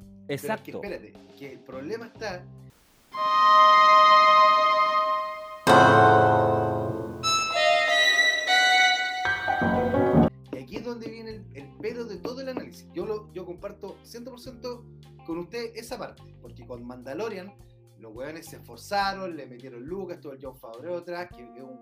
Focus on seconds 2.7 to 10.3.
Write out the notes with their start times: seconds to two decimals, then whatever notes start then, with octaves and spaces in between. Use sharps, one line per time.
3.19 D#5 C6
5.67 F2 A2 C#3 C5 F#5
7.24 E6
7.53 D#5 F5
7.90 B6
8.48 F#5 B6
9.25 G6
9.48 F#5 G5
9.62 F#1
9.76 B4
9.94 B2 C#4
10.13 D#1 A#2 D3 F#5